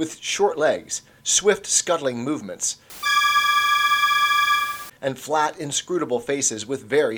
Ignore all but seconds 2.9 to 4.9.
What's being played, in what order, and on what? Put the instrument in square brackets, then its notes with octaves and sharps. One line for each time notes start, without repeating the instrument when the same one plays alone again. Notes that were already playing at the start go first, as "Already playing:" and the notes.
[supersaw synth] D6 G#6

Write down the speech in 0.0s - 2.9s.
with short legs, swift scuttling movements,